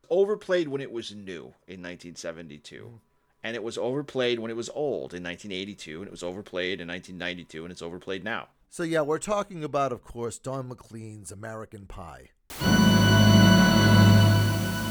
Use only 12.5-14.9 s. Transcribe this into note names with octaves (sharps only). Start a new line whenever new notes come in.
G#1 D2 G#2 F#3 E4 F#6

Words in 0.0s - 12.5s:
Overplayed when it was new in 1972. Hmm. And it was overplayed when it was old in 1982, and it was overplayed in 1992, and it's overplayed now. So yeah, we're talking about, of course, Don McLean's "American Pie."